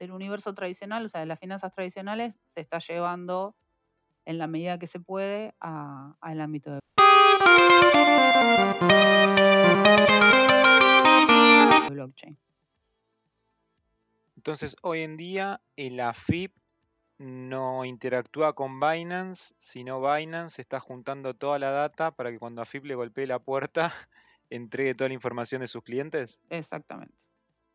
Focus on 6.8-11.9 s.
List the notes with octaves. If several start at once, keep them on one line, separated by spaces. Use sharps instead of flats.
G4 G#4
G4
F4 A#4
C5
C5
D5
D4 F5
D4
C4
C4
A#3
G3
F3
G3 D#5
D5
F3
G3
G#3 D#5
D5
G#3 C5
A#4
C4 C5
D5
A#4
G4
D#4
A#3 D4
G#4
D#4 G4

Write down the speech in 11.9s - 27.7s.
blockchain. Entonces, hoy en día, el AFIP no interactúa con Binance, sino Binance está juntando toda la data para que cuando AFIP le golpee la puerta, entregue toda la información de sus clientes. Exactamente.